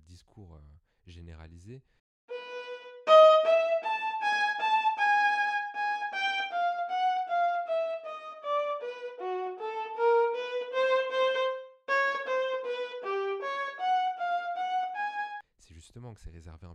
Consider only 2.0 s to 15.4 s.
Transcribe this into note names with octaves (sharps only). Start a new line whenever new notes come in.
B4
D#5
E5
A5
G#5
A5
G#5
G#5
G5
F5
F#5
F5
E5
D#5
D5
B4
F#4
A4
A#4
B4
C5
C5
C#5
C5
B4
G4
C#5
F#5
F5
F#5
G#5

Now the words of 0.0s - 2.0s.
discours généralisé,